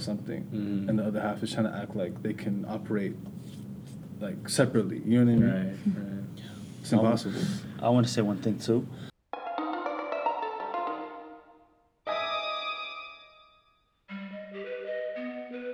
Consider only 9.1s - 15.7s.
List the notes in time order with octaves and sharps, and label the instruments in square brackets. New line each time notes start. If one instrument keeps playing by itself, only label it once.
[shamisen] G#5
F5
D#4
F4
D5
D5
E5
A#5
A4
G3
F4
D#3
[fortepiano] D#5 E5 G#5 [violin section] D6 D#6
[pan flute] G3
D#5
G4
B4
D#5
B3
B4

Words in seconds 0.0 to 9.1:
something, Mhm. and the other half is trying to act like they can operate like separately. You know what I mean? Right. Right. It's impossible. I want to say one thing too.